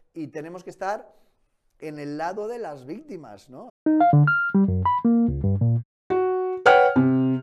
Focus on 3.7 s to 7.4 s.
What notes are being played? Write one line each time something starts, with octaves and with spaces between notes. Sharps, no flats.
D#4
F5
D3
F6
G3
F#2
B5
A#3
C#2
G2
A#2
F#4
B4 C#5 F#5 G5 F6
C3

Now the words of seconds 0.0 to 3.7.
y tenemos que estar en el lado de las víctimas, ¿no?